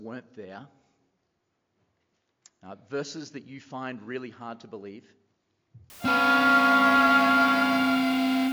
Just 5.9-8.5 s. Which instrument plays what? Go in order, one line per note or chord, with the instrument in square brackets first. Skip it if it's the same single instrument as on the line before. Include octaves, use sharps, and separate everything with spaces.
[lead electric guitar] C4 B4 [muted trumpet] C#4 [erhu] F5 [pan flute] F6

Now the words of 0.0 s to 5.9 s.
weren't there? Uh, verses that you find really hard to believe?